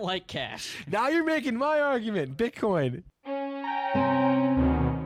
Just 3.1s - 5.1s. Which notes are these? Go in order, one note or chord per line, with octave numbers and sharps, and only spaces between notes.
C#4
G5 A#5
C3 C4 G#5
D2 B2 D#3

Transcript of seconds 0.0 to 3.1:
like cash. now you're making my argument. Bitcoin,